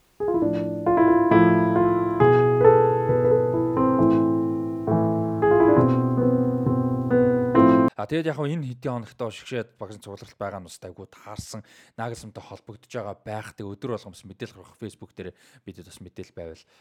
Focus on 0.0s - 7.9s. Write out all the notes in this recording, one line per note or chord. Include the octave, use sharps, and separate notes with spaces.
G#4
F4
E4
A2 F3 D4
F4
E4
F4
A2 F3 E4
F4
B2 G#4
B4
A4
B2 B4
B4
A4
E4
C4
A2 E3
A2 E3
G#4
F4
E4
D4
B2 C4
B3
C4
B2 C4
B3
A2 F3 C4